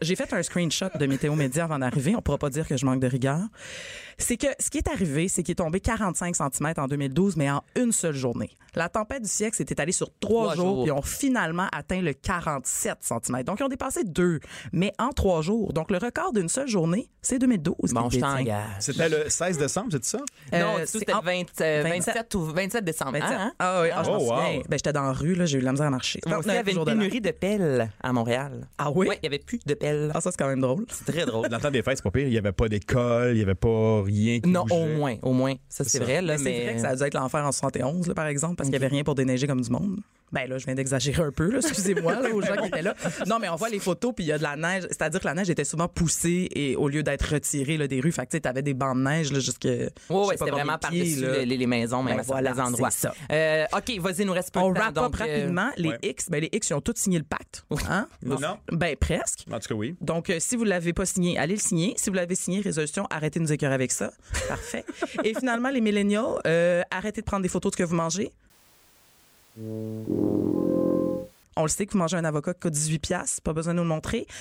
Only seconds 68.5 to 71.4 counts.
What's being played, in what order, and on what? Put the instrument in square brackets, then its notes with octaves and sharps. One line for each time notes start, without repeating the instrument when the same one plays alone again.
[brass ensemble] A2
[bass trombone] F1 [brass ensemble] G#2
[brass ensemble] F#3 G#4 C5